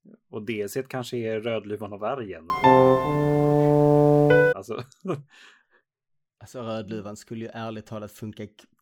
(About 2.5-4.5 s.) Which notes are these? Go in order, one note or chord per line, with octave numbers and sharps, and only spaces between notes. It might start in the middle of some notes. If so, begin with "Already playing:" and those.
Already playing: C6
C3 A5
D3
B4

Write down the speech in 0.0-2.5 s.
Och DLC kanske är Rödluvan och vargen.